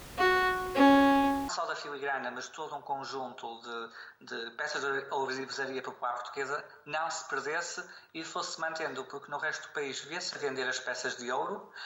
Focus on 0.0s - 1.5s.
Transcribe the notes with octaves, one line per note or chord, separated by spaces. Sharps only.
F#4
C#4